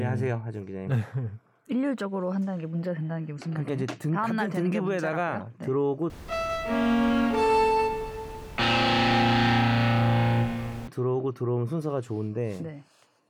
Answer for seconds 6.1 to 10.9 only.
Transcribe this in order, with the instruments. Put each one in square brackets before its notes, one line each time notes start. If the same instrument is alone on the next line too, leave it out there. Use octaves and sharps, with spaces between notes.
[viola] E5
A#3 C#4
A4 A5
[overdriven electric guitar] A#2 C4